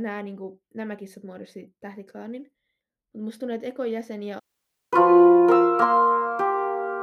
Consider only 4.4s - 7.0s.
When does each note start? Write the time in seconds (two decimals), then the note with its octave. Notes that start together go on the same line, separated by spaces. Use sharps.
4.92 F3 F4 F#4 B4
5.48 A#4 F5 E6
5.79 A#3 C6
6.39 G4